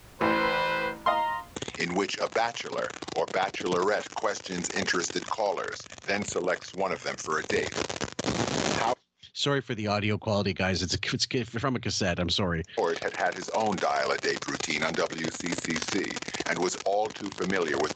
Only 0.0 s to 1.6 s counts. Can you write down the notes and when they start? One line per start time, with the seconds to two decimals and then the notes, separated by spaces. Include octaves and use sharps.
0.21 A1 E3 B4 C5
1.06 D#5 F5 A#5 C6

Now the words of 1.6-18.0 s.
in which a bachelor or bachelorette questions interested callers, then selects one of them for a date. Sorry for the audio quality, guys. It's a, it's from a cassette. I'm sorry. Howard had had his own dial-a-date routine on WCCC and was all too familiar with